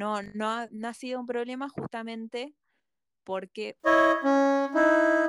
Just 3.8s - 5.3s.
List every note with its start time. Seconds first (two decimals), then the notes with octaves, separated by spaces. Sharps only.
3.86 E4 C#5 D#5
4.24 C#4
4.74 D#4 E4